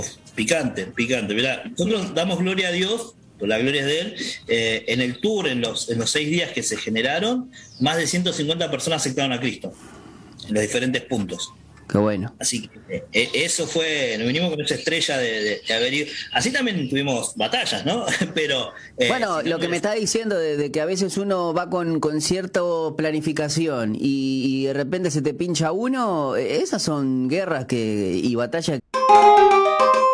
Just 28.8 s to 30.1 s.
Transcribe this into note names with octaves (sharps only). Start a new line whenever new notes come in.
C5
G#4
F5
G#4
G4
G4
D#5
C5
C5